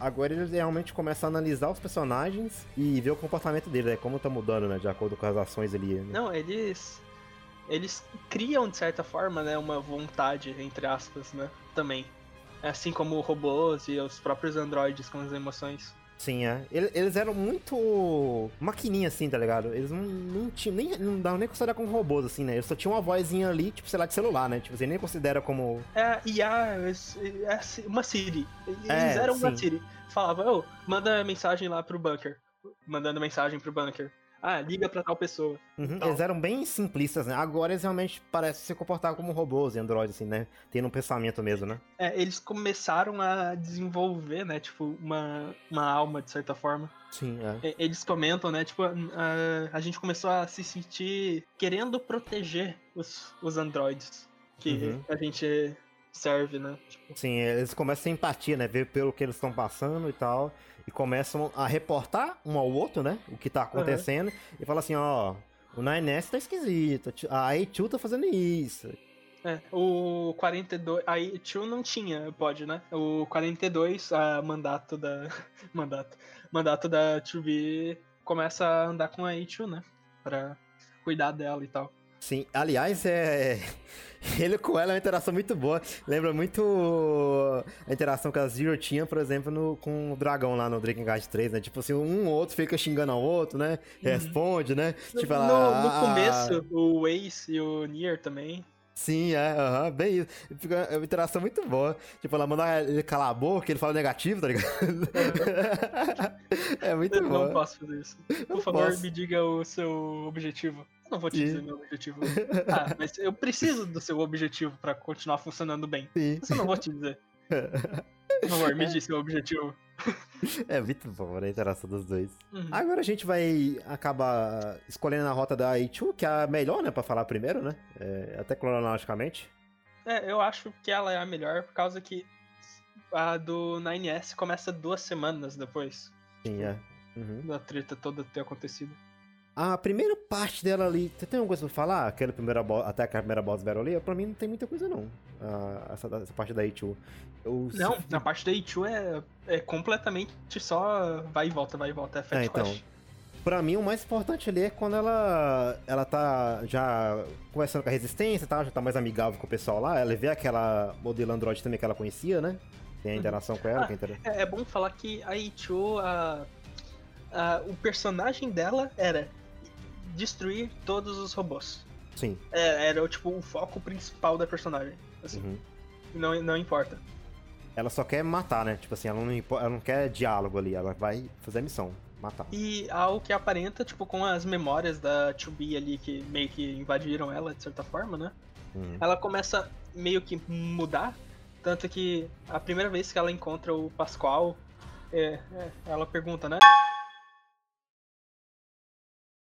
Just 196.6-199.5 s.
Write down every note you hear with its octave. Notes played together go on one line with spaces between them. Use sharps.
G#5 C#6 G6 A6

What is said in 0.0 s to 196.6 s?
Agora eles realmente começam a analisar os personagens e ver o comportamento deles, né? Como tá mudando, né? De acordo com as ações ali. Né? Não, eles. Eles criam, de certa forma, né? Uma vontade, entre aspas, né? Também. Assim como robôs e os próprios androides com as emoções. Sim, é. Eles eram muito maquininha, assim, tá ligado? Eles não, não tinham, nem, não davam nem considerar como robôs, assim, né? Eles só tinham uma vozinha ali, tipo, sei lá, de celular, né? Tipo, você nem considera como... É, IA, é uma Siri. Eles é, eram sim. uma Siri. Falava, ô, oh, manda mensagem lá pro bunker. Mandando mensagem pro bunker. Ah, liga pra tal pessoa. Uhum, eles eram bem simplistas, né? Agora eles realmente parecem se comportar como robôs e androides, assim, né? Tendo um pensamento mesmo, né? É, eles começaram a desenvolver, né? Tipo, uma, uma alma, de certa forma. Sim, é. Eles comentam, né? Tipo, a, a gente começou a se sentir querendo proteger os, os androides que uhum. a gente serve, né? Tipo... Sim, eles começam a ter empatia, né? Ver pelo que eles estão passando e tal e começam a reportar um ao outro, né? O que tá acontecendo. Uhum. E fala assim, ó, o 9S tá esquisito, a A2 tá fazendo isso. É, o 42. A A2 não tinha, pode, né? O 42, a mandato da. mandato. Mandato da 2B começa a andar com a A2, né? Pra cuidar dela e tal. Sim, aliás, é. Ele com ela é uma interação muito boa. Lembra muito a interação que a Zero tinha, por exemplo, no, com o dragão lá no Dragon Guard 3, né? Tipo assim, um ou outro fica xingando ao outro, né? Uhum. Responde, né? Tipo, ela, no, no ah, começo, o Ace e o Nier também. Sim, é, aham, bem isso. Fica uma interação muito boa. Tipo, ela manda ele calar a boca, ele fala negativo, tá ligado? É, é muito bom. Não posso fazer isso. Por favor, posso. me diga o seu objetivo. Eu não vou te Sim. dizer meu objetivo. Ah, mas eu preciso do seu objetivo pra continuar funcionando bem. Sim. Isso eu não vou te dizer. Por favor, me diz seu objetivo. É muito bom né, a interação dos dois. Uhum. Agora a gente vai acabar escolhendo a rota da A2, que é a melhor, né, pra falar primeiro, né? É, até cronologicamente. É, eu acho que ela é a melhor por causa que a do 9S começa duas semanas depois. Sim, é. Uhum. Da treta toda ter acontecido. A primeira parte dela ali, você tem alguma coisa pra falar? Aquela primeira até a primeira boss battle ali, pra mim não tem muita coisa não. Essa, essa parte da A2. Eu, não, se... a parte da A2 é, é completamente só vai e volta, vai e volta. É Fat é, então. Pra mim, o mais importante ali é quando ela, ela tá já conversando com a resistência, tá? já tá mais amigável com o pessoal lá. Ela vê aquela modelo Android também que ela conhecia, né? Tem a uhum. interação com ela. Ah, que é, é, bom falar que a A2, a, a, o personagem dela era destruir todos os robôs. Sim. É, era tipo o foco principal da personagem. Assim. Uhum. Não, não importa. Ela só quer matar, né? Tipo assim, ela não, ela não quer diálogo ali, ela vai fazer a missão, matar. E algo que aparenta, tipo, com as memórias da 2B ali que meio que invadiram ela, de certa forma, né? Uhum. Ela começa meio que mudar. Tanto que a primeira vez que ela encontra o Pascoal, é, é, ela pergunta, né?